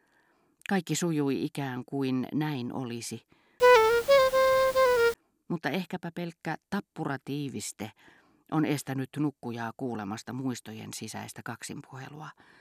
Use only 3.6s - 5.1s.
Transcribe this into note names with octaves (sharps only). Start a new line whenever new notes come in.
B4
A4
A#4
C#5
C5
C5
C5
B4
A#4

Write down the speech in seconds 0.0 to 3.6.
Kaikki sujui ikään kuin näin olisi,